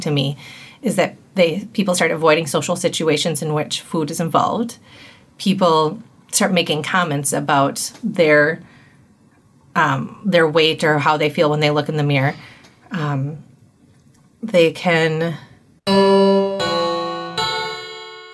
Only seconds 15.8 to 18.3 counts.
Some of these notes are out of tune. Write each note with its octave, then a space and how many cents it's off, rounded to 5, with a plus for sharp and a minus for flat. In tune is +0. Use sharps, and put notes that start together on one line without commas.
G3 +0 D5 -35
F3 -45 F#4 +0
F#4 -30 A4 +0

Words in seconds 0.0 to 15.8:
to me, is that they people start avoiding social situations in which food is involved. People start making comments about their um, their weight or how they feel when they look in the mirror. Um, they can